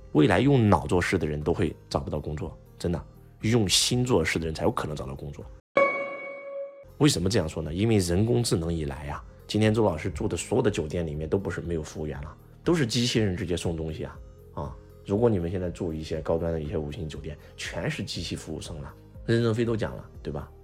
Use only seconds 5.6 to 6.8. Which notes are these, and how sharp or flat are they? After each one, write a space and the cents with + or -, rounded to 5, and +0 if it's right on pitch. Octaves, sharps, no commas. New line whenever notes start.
C#5 +10